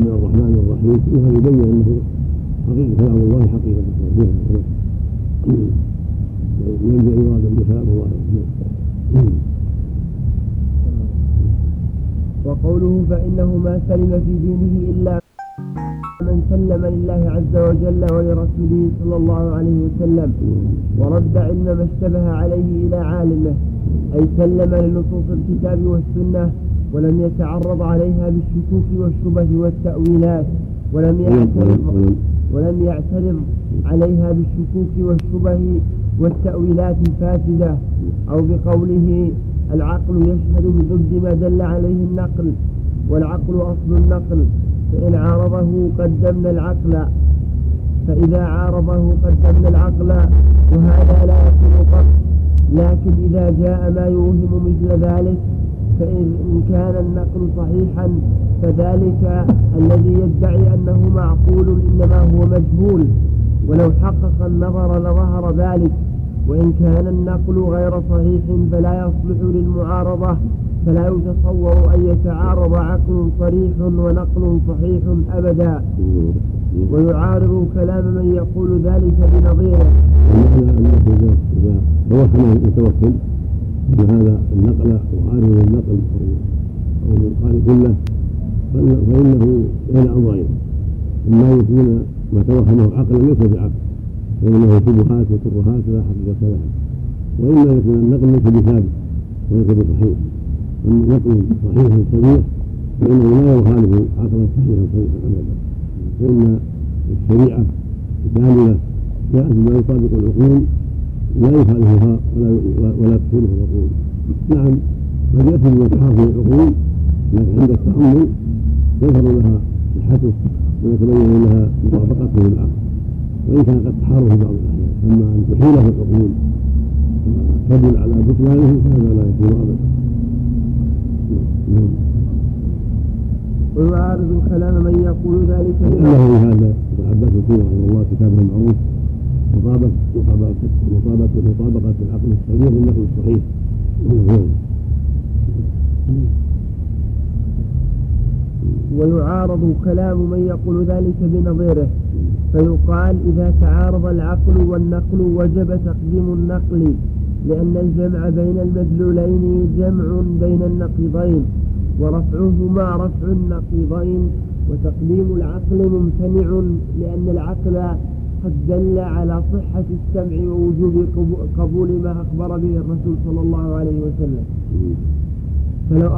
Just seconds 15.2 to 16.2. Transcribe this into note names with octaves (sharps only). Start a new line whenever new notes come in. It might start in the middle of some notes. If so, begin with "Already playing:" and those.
G5
C#3 F#3
C2 D#3 A#3 C4 G#5 A#5
C#6 E6